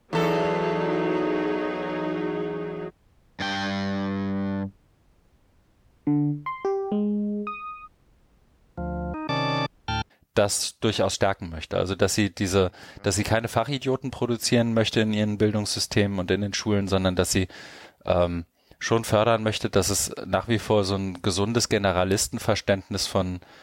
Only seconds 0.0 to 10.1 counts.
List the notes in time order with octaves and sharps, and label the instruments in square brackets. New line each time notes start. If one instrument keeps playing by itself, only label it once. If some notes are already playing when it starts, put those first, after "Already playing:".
[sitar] E2 A4 [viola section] F#3 D#4 G#4
[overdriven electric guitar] G2 G5
[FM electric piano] D3
C6
G4
G#3
D#6
[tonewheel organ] D2 F3
D#4
C3 D#3 C#4 D5 A5 D6
D2 A2 G5 A5 F6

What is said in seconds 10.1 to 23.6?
das durchaus stärken möchte. Also dass sie diese, dass sie keine Fachidioten produzieren möchte in ihren Bildungssystemen und in den Schulen, sondern dass sie ähm, schon fördern möchte, dass es nach wie vor so ein gesundes Generalistenverständnis von